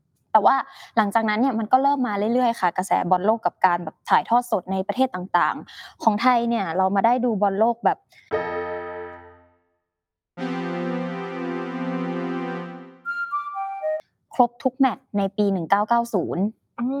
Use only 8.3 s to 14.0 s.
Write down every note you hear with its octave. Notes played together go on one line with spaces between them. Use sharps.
F2 A4 D#5
F3 B3 C4 G4
F6
D6
G5
D#5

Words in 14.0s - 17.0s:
ครบทุกแมตช์ในปี1990